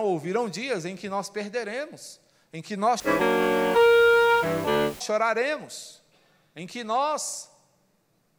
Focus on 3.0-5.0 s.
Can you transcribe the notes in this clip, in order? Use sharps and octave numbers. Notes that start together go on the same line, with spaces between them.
G#2 E3 C#4
F#3 A#3 C#4 D4 F#4
A#4
G2 E3
D2 D4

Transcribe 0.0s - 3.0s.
ou virão dias em que nós perderemos, em que nós